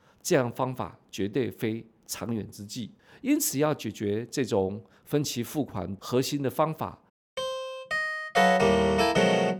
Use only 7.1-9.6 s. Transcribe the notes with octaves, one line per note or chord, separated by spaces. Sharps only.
C5
D#5
F#3 A4 B4 C#5 D#5 F5
D#2 A2 G3 A3 A#3
A#3 E4 A4 G5 G#5
B2 D#3 F3 F#3 G#3 A3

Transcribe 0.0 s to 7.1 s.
这样方法绝对非长远之计。因此，要解决这种分期付款核心的方法。